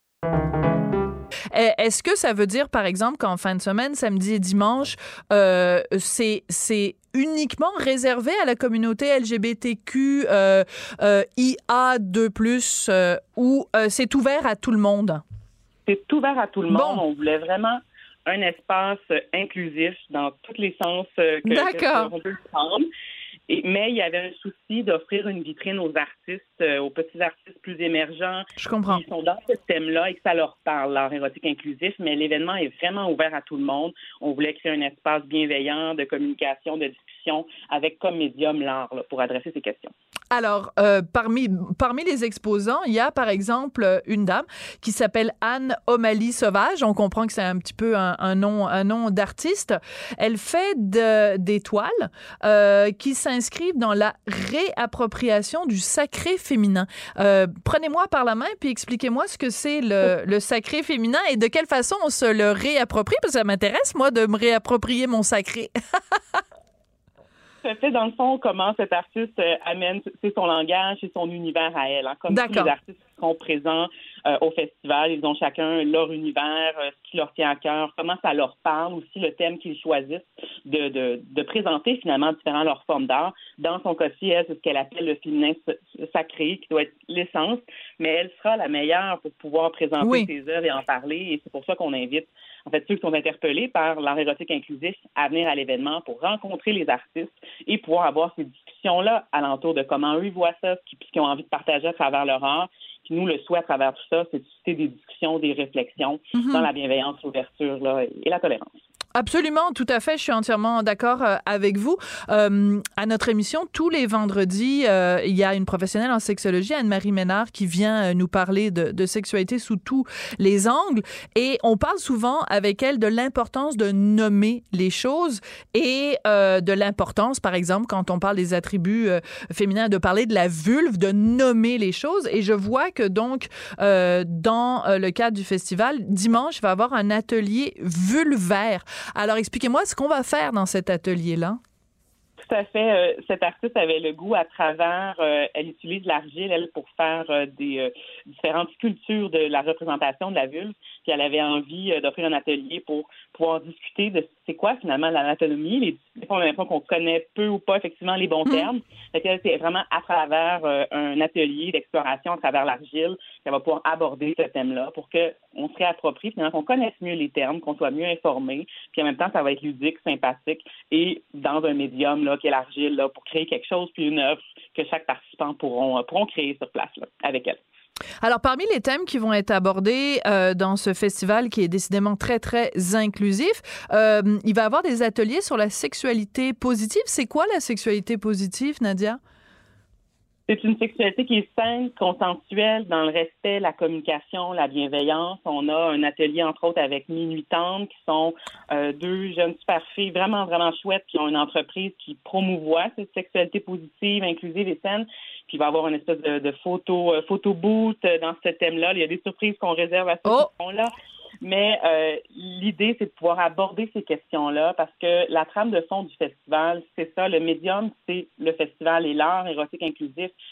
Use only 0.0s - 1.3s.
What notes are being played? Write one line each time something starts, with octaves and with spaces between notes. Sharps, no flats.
E3
C#2 D#3
D#3
C#3 E3 G#3 C#4
C#2 G3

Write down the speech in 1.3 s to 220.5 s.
Est-ce que ça veut dire, par exemple, qu'en fin de semaine, samedi et dimanche, euh, c'est uniquement réservé à la communauté LGBTQ euh, euh, IA2+, euh, ou euh, c'est ouvert à tout le monde? C'est ouvert à tout le monde. On voulait vraiment un espace inclusif dans tous les sens que, que on peut le prendre mais il y avait un souci d'offrir une vitrine aux artistes, euh, aux petits artistes plus émergents. Je comprends. Qui sont dans ce thème-là et que ça leur parle, l'art érotique inclusif. Mais l'événement est vraiment ouvert à tout le monde. On voulait créer un espace bienveillant de communication, de discussion avec comme médium l'art pour adresser ces questions. Alors, euh, parmi, parmi les exposants, il y a par exemple une dame qui s'appelle Anne O'Malley Sauvage. On comprend que c'est un petit peu un, nom, un nom d'artiste. Elle fait de, des toiles euh, qui s'inscrivent dans la réappropriation du sacré féminin. Euh, prenez-moi par la main puis expliquez-moi ce que c'est le, le sacré féminin et de quelle façon on se le réapproprie, parce que ça m'intéresse, moi, de me réapproprier mon sacré. fait, dans le fond, comment cet artiste euh, amène c'est son langage et son univers à elle. Hein. Comme tous les artistes qui sont présents euh, au festival, ils ont chacun leur univers, euh, ce qui leur tient à cœur, comment ça leur parle, aussi le thème qu'ils choisissent de, de, de, présenter finalement différents leurs formes d'art. Dans son cas-ci, elle, c'est ce qu'elle appelle le féminin sacré, qui doit être l'essence, mais elle sera la meilleure pour pouvoir présenter ses œuvres et en parler, et c'est pour ça qu'on invite en fait, ceux qui sont interpellés par l'art érotique inclusif à venir à l'événement pour rencontrer les artistes et pouvoir avoir ces discussions-là alentour de comment eux voient ça, ce qu'ils ont envie de partager à travers leur art. Puis nous, le souhait à travers tout ça, c'est de susciter des discussions, des réflexions mhm. dans la bienveillance, l'ouverture et la tolérance. Absolument, tout à fait. Je suis entièrement d'accord euh, avec vous. Euh, à notre émission, tous les vendredis, euh, il y a une professionnelle en sexologie, Anne-Marie Ménard, qui vient nous parler de, de, sexualité sous tous les angles. Et on parle souvent avec elle de l'importance de nommer les choses et de l'importance, par exemple, quand on parle des attributs féminins, de parler de la vulve, de nommer les choses. Et je vois que donc, dans le cadre du festival, dimanche, il va y avoir un atelier vulvaire. Alors, expliquez-moi ce qu'on va faire dans cet atelier-là. Tout à fait. Euh, cette artiste avait le goût à travers, euh, elle utilise l'argile, elle, pour faire euh, des différentes sculptures de la représentation de la vulve. Puis elle avait envie d'offrir un atelier pour pouvoir discuter de c'est quoi finalement l'anatomie. Les, des fois, on a l'impression qu'on connaît peu ou pas effectivement les bons mmh. termes. C'est vraiment à travers euh, un atelier d'exploration à travers l'argile qu'elle va pouvoir aborder ce thème-là pour qu'on se réapproprie, finalement, qu'on connaisse mieux les termes, qu'on soit mieux informé. Puis en même temps, ça va être ludique, sympathique et dans un médium là, qui est l'argile là, pour créer quelque chose puis une œuvre que chaque participant pourront, pourront créer sur place là, avec elle. Alors, parmi les thèmes qui vont être abordés euh, dans ce festival qui est décidément très, très inclusif, euh, il va y avoir des ateliers sur la sexualité positive. C'est quoi la sexualité positive, Nadia? C'est une sexualité qui est saine, consensuelle, dans le respect, la communication, la bienveillance. On a un atelier, entre autres, avec Minuit Tendre, qui sont euh, deux jeunes super filles vraiment, vraiment chouettes, qui ont une entreprise qui promouvoit cette sexualité positive, inclusive et saine. Puis il va y avoir une espèce de, photo, euh, photo boot euh, dans ce thème-là. Il y a des surprises qu'on réserve à ce oh! là Mais euh, l'idée, c'est de pouvoir aborder ces questions-là parce que la trame de fond du festival, c'est ça. Le médium, c'est le festival et l'art érotique inclusif.